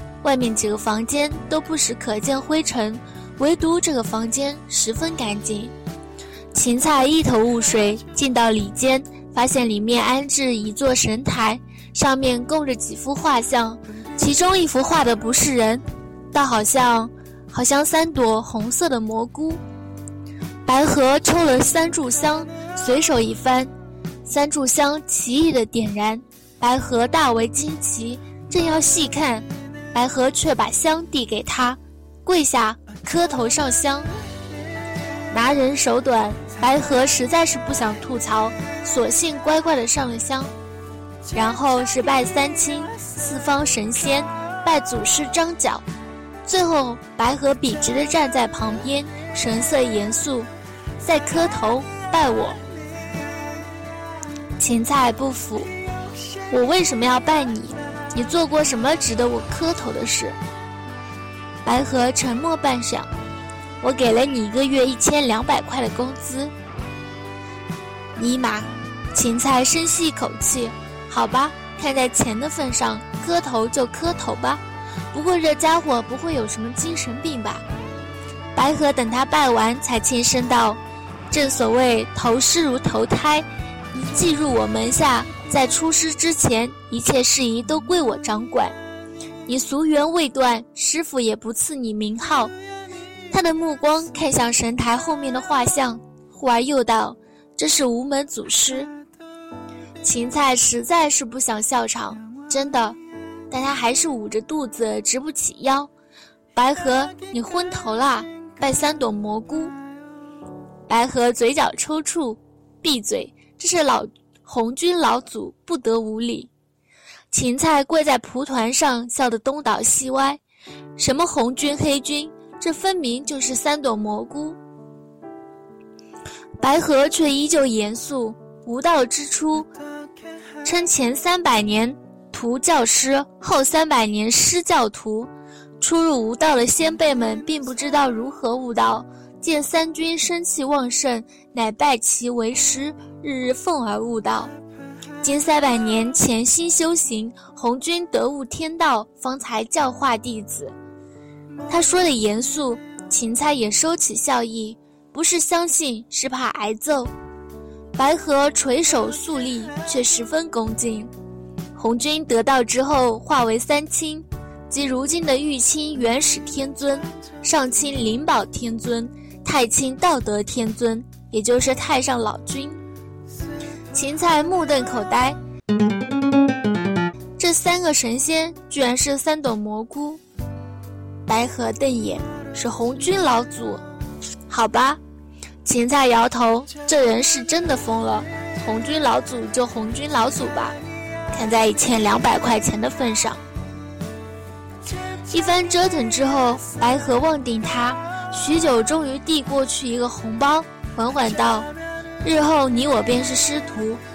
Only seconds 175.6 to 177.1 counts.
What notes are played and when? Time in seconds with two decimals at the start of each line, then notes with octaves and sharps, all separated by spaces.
175.69 G#3
175.79 G#3
175.90 G3
176.01 C4
176.11 C#4
176.22 C#4
176.32 C#4
176.48 C4
176.64 G#3
176.75 F3
176.85 G3
176.96 F3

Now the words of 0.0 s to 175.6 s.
外面几个房间都不时可见灰尘，唯独这个房间十分干净。芹菜一头雾水，进到里间，发现里面安置一座神台，上面供着几幅画像，其中一幅画的不是人，倒好像好像三朵红色的蘑菇。白河抽了三炷香，随手一翻，三炷香奇异的点燃。白河大为惊奇，正要细看，白河却把香递给他，跪下磕头上香。拿人手短，白河实在是不想吐槽，索性乖乖的上了香。然后是拜三清、四方神仙，拜祖师张角，最后白河笔直的站在旁边，神色严肃，再磕头拜我。芹菜不服。我为什么要拜你？你做过什么值得我磕头的事？白河沉默半晌，我给了你一个月一千两百块的工资。尼玛！芹菜深吸一口气，好吧，看在钱的份上，磕头就磕头吧。不过这家伙不会有什么精神病吧？白河等他拜完，才轻声道：“正所谓投师如投胎，一寄入我门下。”在出师之前，一切事宜都归我掌管。你俗缘未断，师傅也不赐你名号。他的目光看向神台后面的画像，忽而又道：“这是无门祖师。”芹菜实在是不想笑场，真的，但他还是捂着肚子直不起腰。白河，你昏头啦？拜三朵蘑菇。白河嘴角抽搐，闭嘴，这是老。红军老祖不得无礼，芹菜跪在蒲团上，笑得东倒西歪。什么红军黑军，这分明就是三朵蘑菇。白河却依旧严肃。无道之初，称前三百年徒教师，后三百年师教徒。初入无道的先辈们并不知道如何悟道。见三军生气旺盛，乃拜其为师，日日奉而悟道。今三百年潜心修行，红军得悟天道，方才教化弟子。他说的严肃，芹菜也收起笑意，不是相信，是怕挨揍。白河垂手肃立，却十分恭敬。红军得道之后，化为三清，即如今的玉清元始天尊、上清灵宝天尊、太清道德天尊，也就是太上老君。芹菜目瞪口呆，